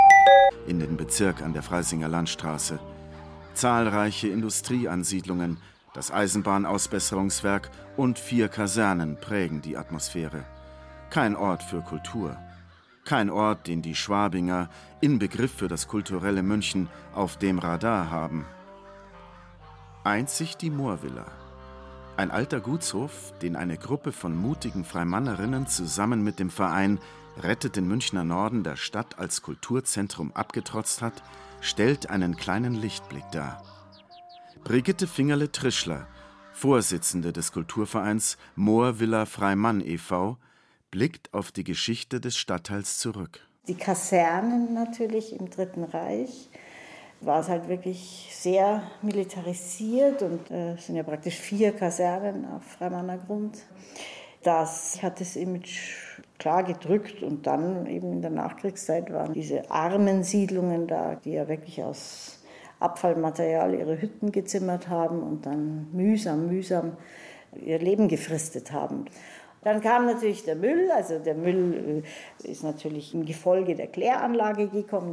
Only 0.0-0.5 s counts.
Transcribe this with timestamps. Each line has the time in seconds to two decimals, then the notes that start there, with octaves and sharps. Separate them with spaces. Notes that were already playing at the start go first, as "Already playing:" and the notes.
Already playing: G5
0.10 B6
0.27 C#5